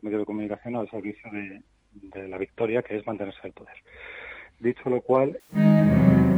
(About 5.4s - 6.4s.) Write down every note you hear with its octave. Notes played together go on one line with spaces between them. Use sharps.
D#3 G#3 D#4
E2 C3 F#3